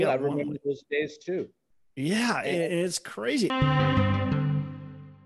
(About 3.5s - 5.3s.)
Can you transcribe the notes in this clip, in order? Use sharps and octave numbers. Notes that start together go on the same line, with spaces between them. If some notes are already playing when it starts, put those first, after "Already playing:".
Already playing: C4
D3
G2
G2
G3
D3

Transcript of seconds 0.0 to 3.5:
I remember those days too. Yeah, and it's crazy.